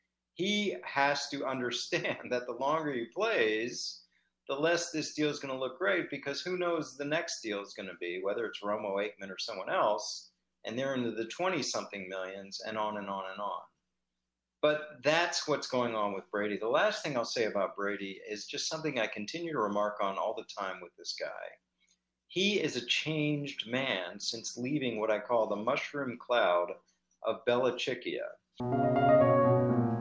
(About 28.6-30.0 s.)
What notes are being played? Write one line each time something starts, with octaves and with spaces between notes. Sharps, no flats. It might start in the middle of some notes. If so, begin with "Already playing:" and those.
Already playing: B2
C#3 F5
D#5
C#3 F5
D#5
B2 C#5
B2
A#2